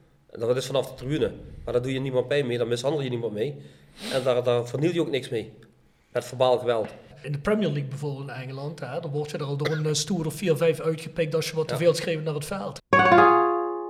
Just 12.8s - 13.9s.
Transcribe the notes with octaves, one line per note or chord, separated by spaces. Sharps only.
C#5
F#5
C#5
F4
G#4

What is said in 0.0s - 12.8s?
En dat is vanaf de tribune. Maar daar doe je niemand pijn mee, daar mishandel je niemand mee. En daar, daar verniel je ook niks mee. Met verbaal geweld. In de Premier League bijvoorbeeld in Engeland, hè, dan word je er al door een eh, stoer of 4, 5 uitgepikt als je wat te veel schreef naar het veld.